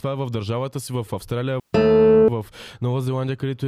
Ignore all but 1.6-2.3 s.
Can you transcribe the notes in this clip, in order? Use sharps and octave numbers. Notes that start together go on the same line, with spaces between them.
D#2 A3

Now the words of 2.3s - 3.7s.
в Нова Зеландия, където